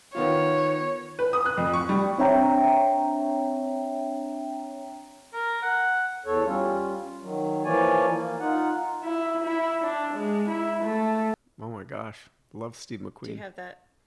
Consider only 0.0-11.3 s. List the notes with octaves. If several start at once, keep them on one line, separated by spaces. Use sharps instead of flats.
D#3 B3 F4 C#5
B4
D#6
F#6
F2
C#6
G3
C4 D4 C#5 E5 G5 A#5
A#4
F#5
E2 A4 C#5
G3 C#4 F4
D#3 F#3
E3 F3 A#3 C#5 D5 G#5
A#3
D#4 F4 F#5
E4
E4
D4
G#3
E4
A3